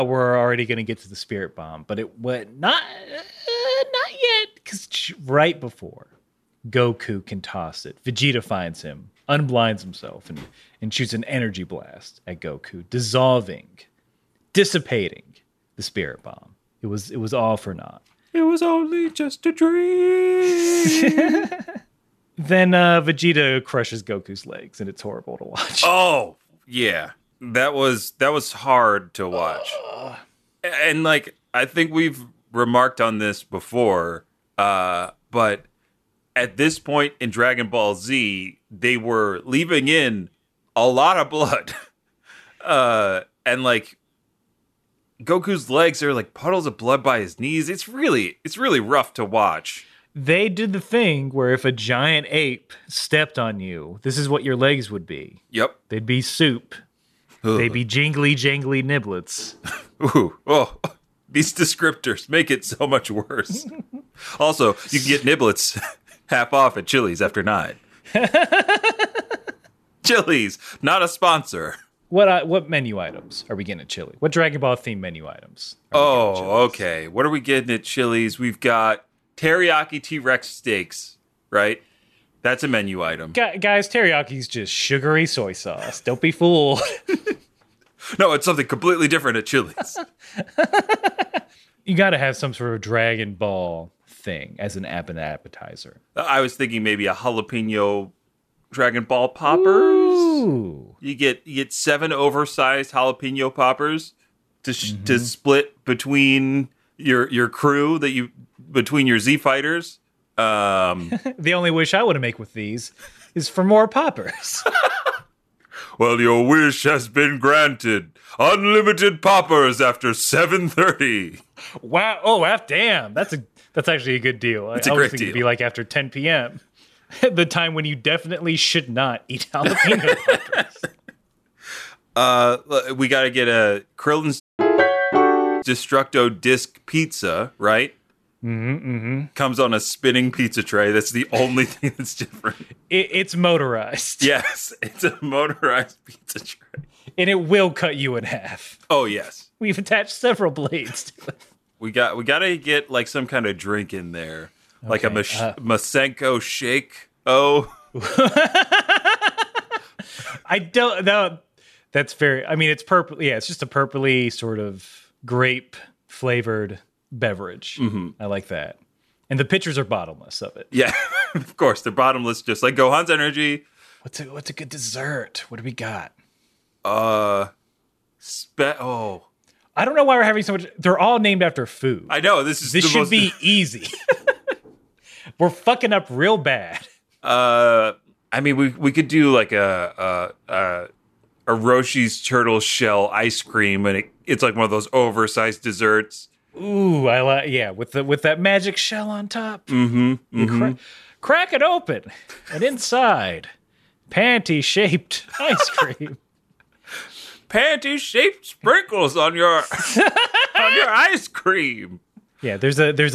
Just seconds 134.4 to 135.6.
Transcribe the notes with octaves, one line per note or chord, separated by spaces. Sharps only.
E4 F4 G#4 A4
C#5 F#5 G6 B6
D4 F#4 G4 A4 F#5 C#6